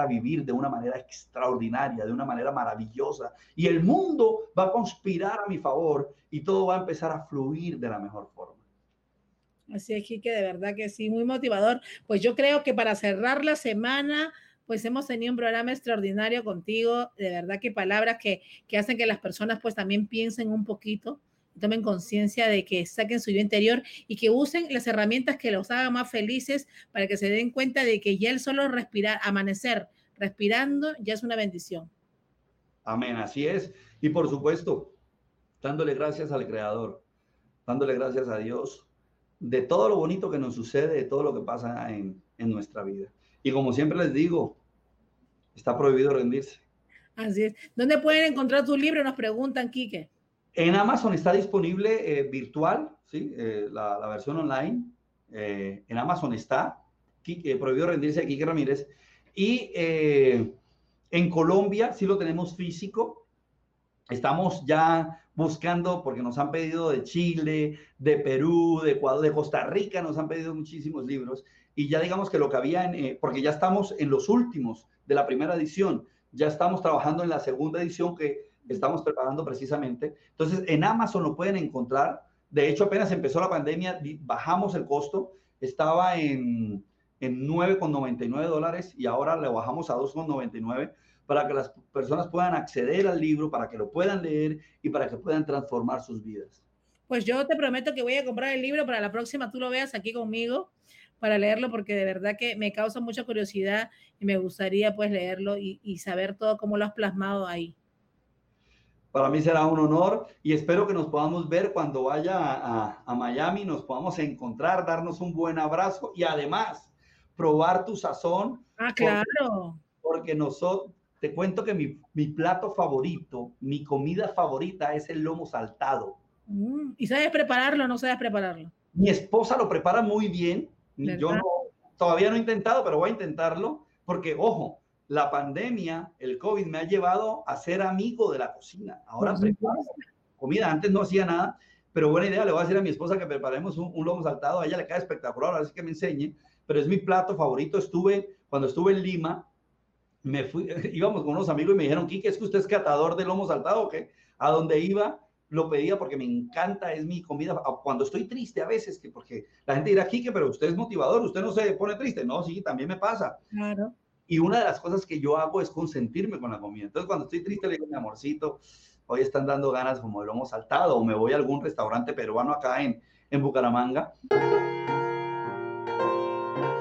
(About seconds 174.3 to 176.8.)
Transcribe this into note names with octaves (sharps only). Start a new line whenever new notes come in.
C#3 F3 G#4
A#4
G#4
C#3 F3 A#4
A#2 G3
A#4
A#2 G3 C5
C#3 G3 C5
A#4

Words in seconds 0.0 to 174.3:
a vivir de una manera extraordinaria, de una manera maravillosa. Y el mundo va a conspirar a mi favor y todo va a empezar a fluir de la mejor forma. Así es, que de verdad que sí, muy motivador. Pues yo creo que para cerrar la semana, pues hemos tenido un programa extraordinario contigo, de verdad que palabras que, que hacen que las personas pues también piensen un poquito, tomen conciencia de que saquen su yo interior y que usen las herramientas que los hagan más felices para que se den cuenta de que ya el solo respirar, amanecer respirando, ya es una bendición. Amén, así es. Y por supuesto, dándole gracias al Creador, dándole gracias a Dios de todo lo bonito que nos sucede, de todo lo que pasa en, en nuestra vida. Y como siempre les digo, está prohibido rendirse. Así es. ¿Dónde pueden encontrar tu libro? Nos preguntan, Quique. En Amazon está disponible eh, virtual, ¿sí? Eh, la, versión online. Eh, en Amazon está. Quique, prohibido rendirse de Quique Ramírez. Y en Colombia sí lo tenemos físico. Estamos ya buscando, porque nos han pedido de Chile, de Perú, de Ecuador, de Costa Rica, nos han pedido muchísimos libros. Y ya digamos que lo que había, porque ya estamos en los últimos de la primera edición, ya estamos trabajando en la segunda edición que estamos preparando precisamente. Entonces, en Amazon lo pueden encontrar. De hecho, apenas empezó la pandemia, bajamos el costo. Estaba en, en 9,99 dólares y ahora le bajamos a 2,99 para que las personas puedan acceder al libro, para que lo puedan leer y para que puedan transformar sus vidas. Pues yo te prometo que voy a comprar el libro para la próxima, tú lo veas aquí conmigo para leerlo porque de verdad que me causa mucha curiosidad y me gustaría pues leerlo y saber todo cómo lo has plasmado ahí. Para mí será un honor y espero que nos podamos ver cuando vaya a, a, Miami, nos podamos encontrar, darnos un buen abrazo y además probar tu sazón. Ah, claro. Porque, porque nosotros, te cuento que mi, mi, plato favorito, mi comida favorita es el lomo saltado. Mm, ¿Y sabes prepararlo o no sabes prepararlo? Mi esposa lo prepara muy bien. ¿verdad? Yo no, todavía no he intentado, pero voy a intentarlo porque, ojo, la pandemia, el COVID, me ha llevado a ser amigo de la cocina. Ahora preparo comida. Antes no hacía nada, pero buena idea. Le voy a decir a mi esposa que preparemos un, un lomo saltado. A ella le cae espectacular, así que me enseñe. Pero es mi plato favorito. Estuve, cuando estuve en Lima, me fui, íbamos con unos amigos y me dijeron, Kike, ¿es que usted es catador de lomo saltado o qué? A donde iba, lo pedía porque me encanta, es mi comida. Cuando estoy triste a veces, que porque la gente dirá, Kike, pero usted es motivador, usted no se pone triste. No, sí, también me pasa. Claro. Y una de las cosas que yo hago es consentirme con la comida. Entonces, cuando estoy triste, le digo, mi amorcito, hoy están dando ganas como de lomo saltado, o me voy a algún restaurante peruano acá en, en Bucaramanga